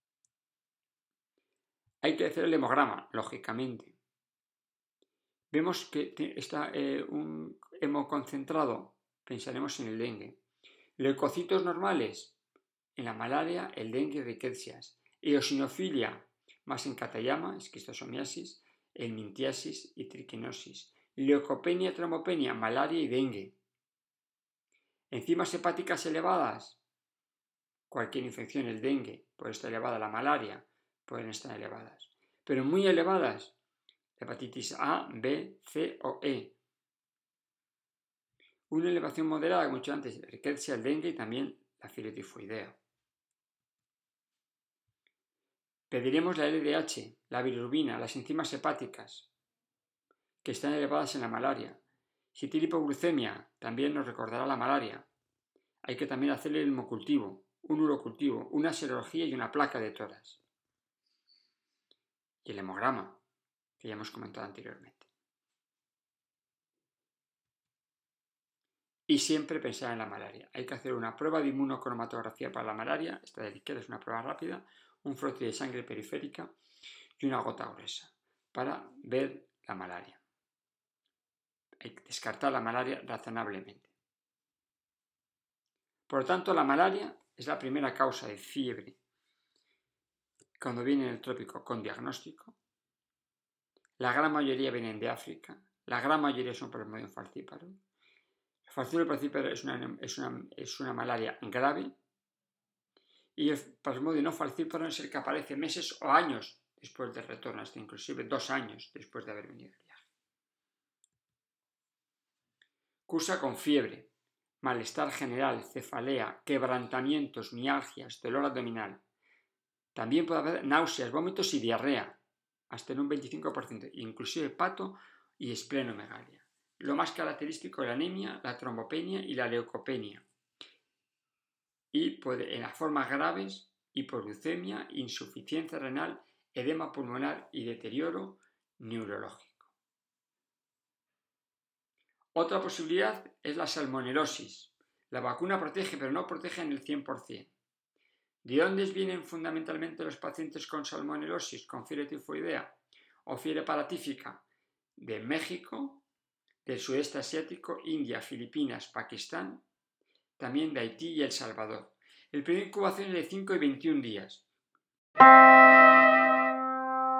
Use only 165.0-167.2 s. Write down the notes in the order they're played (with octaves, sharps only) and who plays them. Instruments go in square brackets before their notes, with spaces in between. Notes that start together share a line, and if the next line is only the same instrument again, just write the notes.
[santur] C4 [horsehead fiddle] D#5 E5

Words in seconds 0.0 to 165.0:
Hay que hacer el hemograma, lógicamente. Vemos que está eh, un hemoconcentrado, pensaremos en el dengue. Leucocitos normales, en la malaria, el dengue y riquecias. Eosinofilia, más en Katayama, esquistosomiasis, mintiasis y triquinosis. Leucopenia, trombopenia, malaria y dengue. Enzimas hepáticas elevadas. Cualquier infección, el dengue, puede estar elevada, la malaria, pueden estar elevadas. Pero muy elevadas, hepatitis A, B, C o E. Una elevación moderada, como he dicho antes, riqueza el dengue y también la fiebre tifoidea. Pediremos la LDH, la bilirrubina, las enzimas hepáticas, que están elevadas en la malaria. Hipoglucemia, también nos recordará la malaria. Hay que también hacerle el hemocultivo, un urocultivo, una serología y una placa de toras. Y el hemograma, que ya hemos comentado anteriormente. Y siempre pensar en la malaria. Hay que hacer una prueba de inmunocromatografía para la malaria, esta de izquierda es una prueba rápida, un frote de sangre periférica y una gota gruesa para ver la malaria. Descartar la malaria razonablemente. Por lo tanto, la malaria es la primera causa de fiebre cuando viene en el trópico con diagnóstico. La gran mayoría vienen de África, la gran mayoría son por el medio falcíparo. El falcíparo es una, es, una, es una malaria grave y el plasmodio no falcíparo es el que aparece meses o años después del retorno, hasta inclusive dos años después de haber venido el viaje. Cursa con fiebre, malestar general, cefalea, quebrantamientos, mialgias, dolor abdominal. También puede haber náuseas, vómitos y diarrea, hasta en un 25%, inclusive pato y esplenomegalia. Lo más característico es la anemia, la trombopenia y la leucopenia y puede, en las formas graves, hipoglucemia, insuficiencia renal, edema pulmonar y deterioro neurológico. Otra posibilidad es la salmonelosis. La vacuna protege, pero no protege en el 100%. ¿De dónde vienen fundamentalmente los pacientes con salmonelosis, con fiebre tifoidea o fiebre paratífica? De México, del sudeste asiático, India, Filipinas, Pakistán también de Haití y El Salvador. El periodo de incubación es de 5 y 21 días.